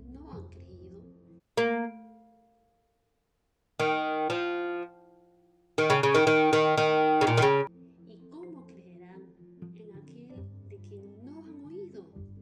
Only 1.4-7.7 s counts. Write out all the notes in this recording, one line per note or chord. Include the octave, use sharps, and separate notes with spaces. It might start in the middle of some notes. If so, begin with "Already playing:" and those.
A#3
D#3
F3
D#3
C#3
C#3
D#3
D#3
D#3
D#3
C#3
A#2
D#3
C#3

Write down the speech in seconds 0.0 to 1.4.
no han creído?